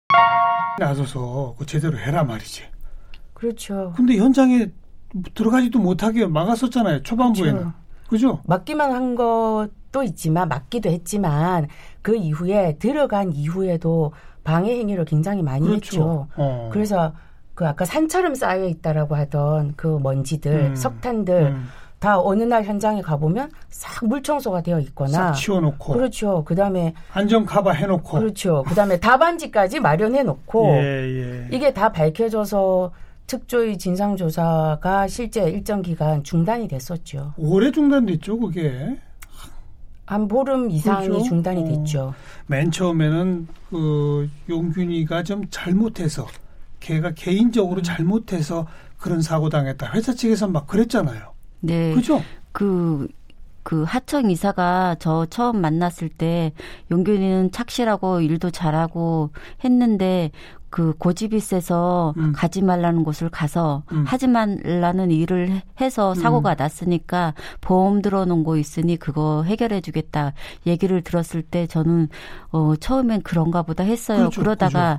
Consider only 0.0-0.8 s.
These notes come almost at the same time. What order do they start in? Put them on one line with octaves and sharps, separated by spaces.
C#6 F5 A#5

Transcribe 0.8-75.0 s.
나서서 그 제대로 해라 말이지. 그렇죠. 근데 현장에 들어가지도 못하게 막았었잖아요. 초반부에는. 그렇죠. 그죠? 막기만 한 것도 있지만 막기도 했지만 그 이후에 들어간 이후에도 방해 행위를 굉장히 많이 그렇죠. 했죠. 어. 그래서 그 아까 산처럼 쌓여 있다라고 하던 그 먼지들, 음. 석탄들 음. 다 어느 날 현장에 가보면 싹 물청소가 되어 있거나 싹 치워놓고 그렇죠. 그 다음에 안전 카바 해놓고 그렇죠. 그 다음에 답안지까지 마련해놓고 예, 예. 이게 다 밝혀져서 특조위 진상조사가 실제 일정 기간 중단이 됐었죠. 오래 중단됐죠, 그게. 한 보름 이상이 그렇죠? 중단이 어. 됐죠. 맨 처음에는 그 용균이가 좀 잘못해서 걔가 개인적으로 음. 잘못해서 그런 사고 당했다. 회사 측에서 막 그랬잖아요. 네. 그죠? 그, 그 하청 이사가 저 처음 만났을 때 용균이는 착실하고 일도 잘하고 했는데 그 고집이 세서 음. 가지 말라는 곳을 가서 음. 하지 말라는 일을 해서 사고가 음. 났으니까 보험 들어놓은 거 있으니 그거 해결해 주겠다 얘기를 들었을 때 저는 어 처음엔 그런가 보다 했어요. 그렇죠, 그러다가